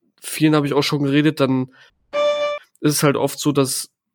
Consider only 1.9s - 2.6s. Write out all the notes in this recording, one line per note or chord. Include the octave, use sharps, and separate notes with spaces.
D5